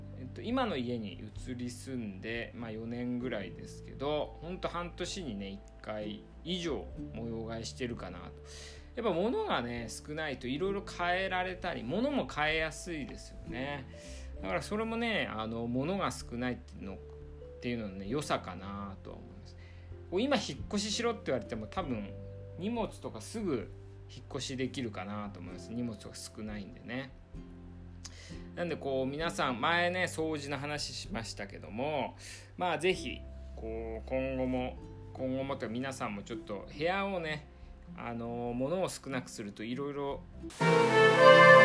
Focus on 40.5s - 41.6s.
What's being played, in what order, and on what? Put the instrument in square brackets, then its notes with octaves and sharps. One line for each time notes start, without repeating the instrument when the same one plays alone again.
[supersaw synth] C3 E3 A3 [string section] A#4
[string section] A4
C5 D5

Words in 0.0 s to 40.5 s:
えっと、今の家に移り住んで、まあ、4年ぐらいですけどほんと半年にね1回以上模様替えしてるかなと。やっぱ物がね少ないといろいろ変えられたり物も変えやすいですよね。だからそれもねあの物が少ないっていうのっていうののね良さかなとは思います。今引っ越ししろって言われても多分荷物とかすぐ引っ越しできるかなと思います。荷物が少ないんでね。なんでこう皆さん前ね掃除の話しましたけどもまあ是非こう今後も今後もと皆さんもちょっと部屋をねあの物を少なくするといろいろ